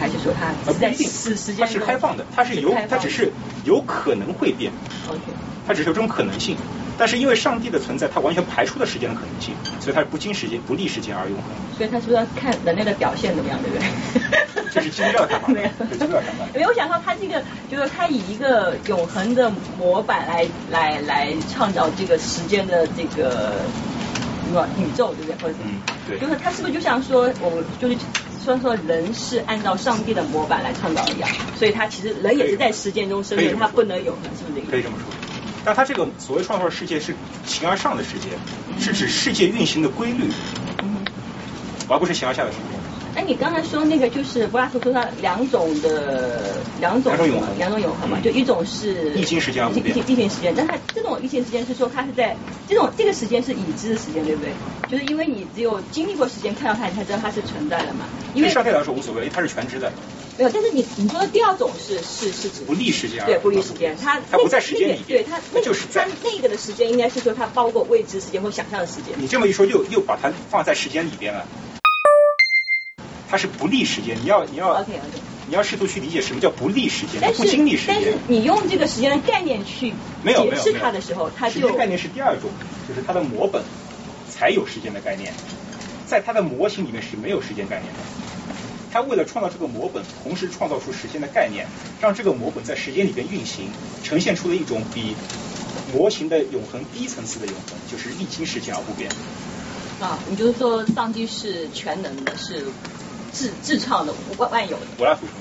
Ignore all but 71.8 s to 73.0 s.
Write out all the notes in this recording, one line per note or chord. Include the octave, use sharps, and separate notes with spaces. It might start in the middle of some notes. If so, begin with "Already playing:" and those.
D#6
D5
C7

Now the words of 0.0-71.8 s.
还是说它不一定？是时间它是开放的，它是有，它只是有可能会变。OK。它只是有这种可能性，但是因为上帝的存在，它完全排除了时间的可能性，所以它是不经时间、不历时间而永恒。所以它是不是要看人类的表现怎么样，对不对？这是基督教看法。没有，基督教看法。没有想到他这个，就是他以一个永恒的模板来来来创造这个时间的这个什么宇宙，对不对？或者嗯，对。就是他是不是就像说，我们就是虽然说人是按照上帝的模板来创造一样，所以他其实人也是在时间中生存，他不能永恒，是不是这个？可以这么说。但他这个所谓创造世界是形而上的世界，是指世界运行的规律，而不是形而下的世界。哎，你刚才说那个就是柏拉图说他两种的两种两种永恒，两种永恒嘛，就一种是易经时间，易易经时间，但他这种易经时间是说他是在这种这个时间是已知的时间，对不对？就是因为你只有经历过时间看到它，你才知道它是存在的嘛。因为上帝来说无所谓，它是全知的。没有，但是你你说的第二种是是是指不立时间，对不立时间，它它不在时间里，对它那就是它那个的时间应该是说它包括未知时间或想象的时间。你这么一说，又又把它放在时间里边了。